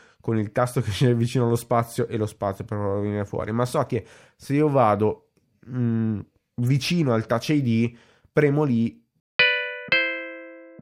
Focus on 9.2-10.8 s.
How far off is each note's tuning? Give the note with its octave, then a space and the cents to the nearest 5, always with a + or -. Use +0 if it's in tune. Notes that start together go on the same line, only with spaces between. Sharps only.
B4 +0 D5 +0
E4 +0 C5 -5